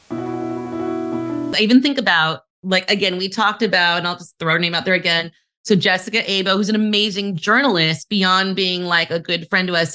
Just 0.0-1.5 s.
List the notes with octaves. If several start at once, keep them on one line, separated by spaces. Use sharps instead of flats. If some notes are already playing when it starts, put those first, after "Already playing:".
B2 E4
F#4
E4
F#4
E4
F#4
E4
F#4
E4
F#4
E4
B2 E4
D4